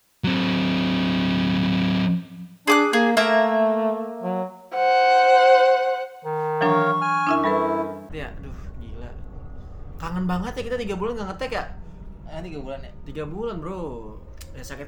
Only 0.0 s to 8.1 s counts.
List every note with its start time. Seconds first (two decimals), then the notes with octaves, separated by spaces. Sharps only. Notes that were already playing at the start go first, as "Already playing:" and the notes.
0.24 F#3 C4
2.67 D4 G#4 D6 F#6
2.93 A#3 G#4
3.17 A3 A#3 E5 A#5
4.23 F#3
4.75 C5 F#5
6.25 D#3
6.61 E3 F#3 D4 A#4 C#5 F5 C#6
7.01 G#5 F6
7.27 F#2 D4 E4 E5
7.44 G3 E4 A4 B4